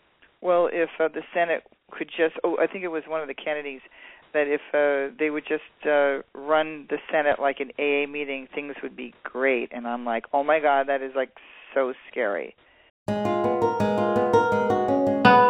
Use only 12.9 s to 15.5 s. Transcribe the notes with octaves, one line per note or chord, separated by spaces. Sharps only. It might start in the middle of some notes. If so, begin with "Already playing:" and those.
G#3
F4
B3
A#4
G#3
F4
B3
A#4
G#3
F#4
C#4
G#3
G#3 B3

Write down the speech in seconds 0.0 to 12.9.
well, if uh, the Senate could just, oh, I think it was one of the Kennedys that if uh, they would just uh, run the Senate like an AA meeting, things would be great. And I'm like, oh my God, that is like so scary.